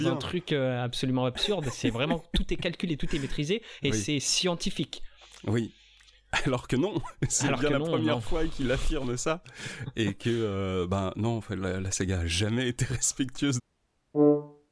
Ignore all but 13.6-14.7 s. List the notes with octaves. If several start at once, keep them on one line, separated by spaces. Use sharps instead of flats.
D3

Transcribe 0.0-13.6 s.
bien. un truc euh, absolument absurde. C'est vraiment tout est calculé, tout est maîtrisé et Oui. c'est scientifique. Oui. Alors que non, c'est bien la non, première non. fois qu'il affirme ça et que euh, ben non, la, la saga a jamais été respectueuse